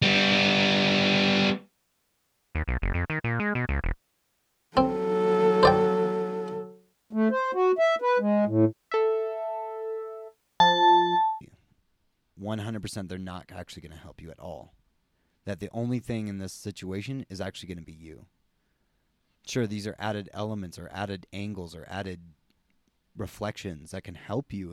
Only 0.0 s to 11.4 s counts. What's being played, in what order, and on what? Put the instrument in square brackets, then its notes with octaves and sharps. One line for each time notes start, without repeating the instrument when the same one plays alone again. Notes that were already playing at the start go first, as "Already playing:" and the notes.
[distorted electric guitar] G3 B3
[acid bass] D#2
B1
F#1
F2
D#3
A#2
G#3
B2
C#2
E1
[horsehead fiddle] F#3 A4 [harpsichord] C4
[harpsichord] C5 D5 G5
[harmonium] A3
C5
F#4
E5
B4
G#3
A2
[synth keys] A4 E5
[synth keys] F3 [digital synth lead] A5